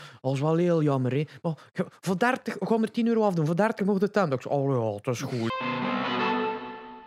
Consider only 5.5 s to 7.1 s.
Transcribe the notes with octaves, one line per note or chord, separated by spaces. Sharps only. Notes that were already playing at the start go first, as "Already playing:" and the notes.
Already playing: C5
B2
G3 C4
B2 B4
A4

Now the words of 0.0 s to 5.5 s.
dat is wel heel jammer. Hè. Maar voor 30, we gaan er 10 euro afdoen. Voor 30 mocht het aan. Dan ik, oh ja, dat is goed.